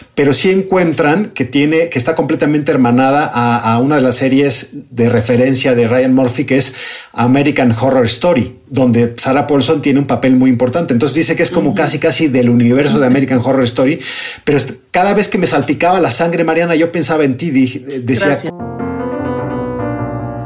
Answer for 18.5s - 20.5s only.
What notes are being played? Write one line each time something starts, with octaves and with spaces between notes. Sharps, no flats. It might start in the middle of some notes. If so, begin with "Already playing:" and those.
Already playing: F3
F1 A#3
F2 A#3
F3 B3
D4
F1
B3
B1 D4
B3
B1
A#2 D4
B1
A#2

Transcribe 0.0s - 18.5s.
pero sí encuentran que tiene, que está completamente hermanada a, a una de las series de referencia de Ryan Murphy, que es American Horror Story, donde Sarah Paulson tiene un papel muy importante. Entonces dice que es como casi, casi del universo de American Horror Story, pero cada vez que me salpicaba la sangre, Mariana, yo pensaba en ti, dije- decía, Gracias.